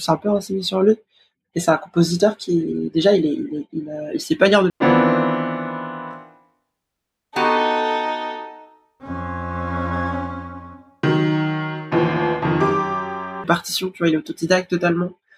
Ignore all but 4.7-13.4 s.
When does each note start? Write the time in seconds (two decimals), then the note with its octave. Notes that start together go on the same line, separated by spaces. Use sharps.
4.80 D#3 E3 B3 C4 D4 F4
7.36 B3 D#4 F#4 G4 A4
9.02 F2 C#4
11.03 D#3 F#3
11.92 A1 D#2 E3 F3
12.42 F2 D#3
12.60 F#2 G4 D6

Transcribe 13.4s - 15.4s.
partition, tu vois, il est autodidacte totalement.